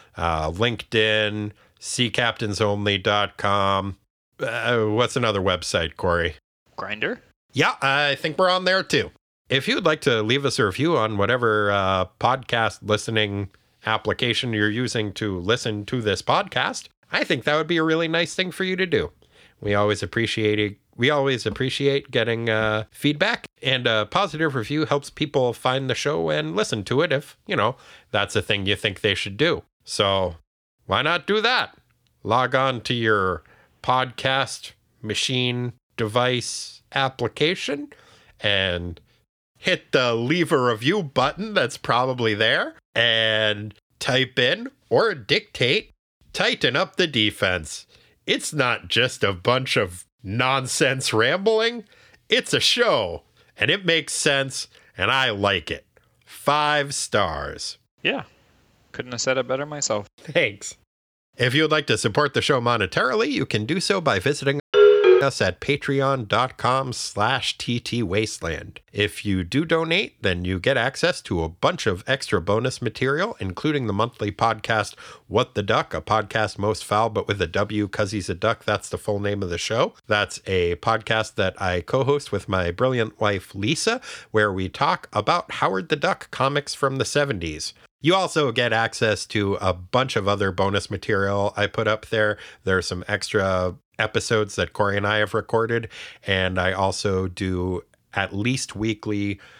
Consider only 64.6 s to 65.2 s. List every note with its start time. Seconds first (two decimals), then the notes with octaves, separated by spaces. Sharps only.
64.74 G#4 B4
65.04 F#4 A#4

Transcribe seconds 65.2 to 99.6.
us at patreon.com slash ttwasteland. If you do donate, then you get access to a bunch of extra bonus material, including the monthly podcast What the Duck, a podcast most foul but with a W because he's a duck. That's the full name of the show. That's a podcast that I co-host with my brilliant wife, Lisa, where we talk about Howard the Duck comics from the 70s. You also get access to a bunch of other bonus material I put up there. There are some extra episodes that Corey and I have recorded, and I also do at least weekly